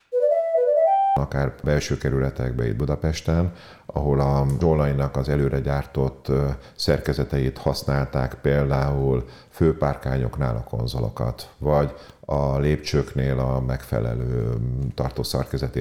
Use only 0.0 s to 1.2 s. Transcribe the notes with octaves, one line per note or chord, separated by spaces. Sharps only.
B4
D5
E5
B4
D5
E5
G5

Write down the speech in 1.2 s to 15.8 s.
akár belső kerületekben itt Budapesten, ahol a Zsolainak az előre gyártott szerkezeteit használták, például főpárkányoknál a konzolokat, vagy a lépcsőknél a megfelelő tartószarkezeti